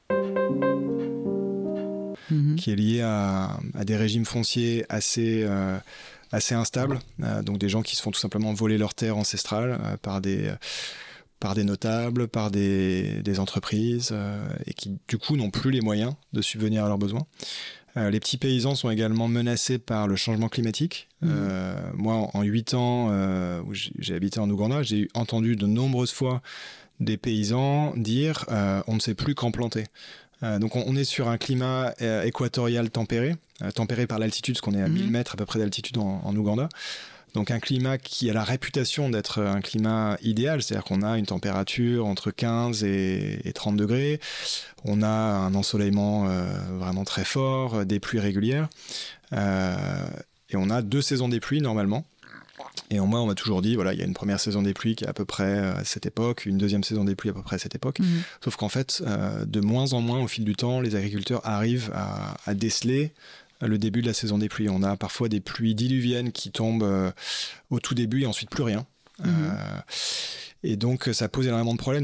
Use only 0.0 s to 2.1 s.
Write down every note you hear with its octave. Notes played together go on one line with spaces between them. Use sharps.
G3 C5
C5
C#3
C5
A#3
G3
D#4